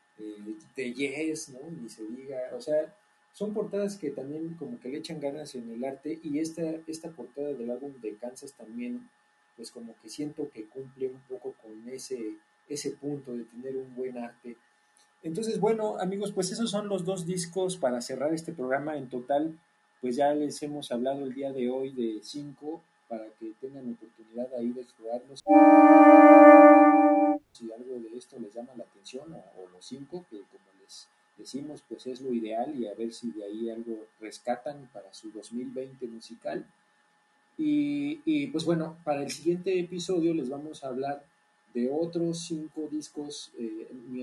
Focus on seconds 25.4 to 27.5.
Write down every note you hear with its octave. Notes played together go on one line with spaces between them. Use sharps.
D4 D#4 D5 G5